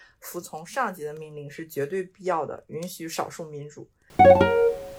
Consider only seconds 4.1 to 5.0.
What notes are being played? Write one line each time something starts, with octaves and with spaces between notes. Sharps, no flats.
F#5
C#5
F#5
A5
A#4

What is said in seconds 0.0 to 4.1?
服从上级的命令是绝对必要的，允许少数民主，